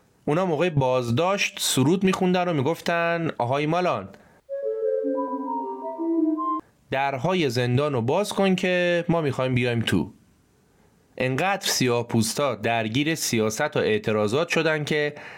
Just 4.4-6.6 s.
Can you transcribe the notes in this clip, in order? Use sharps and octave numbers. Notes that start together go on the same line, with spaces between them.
C#5
A4
C5
C#4
B5
C4
A#5
G4
E5
E4
D#4
C6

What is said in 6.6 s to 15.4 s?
درهای زندان رو باز کن که ما می‌خوایم بیایم تو. انقدر سیاه پوستا درگیر سیاست و اعتراضات شدن که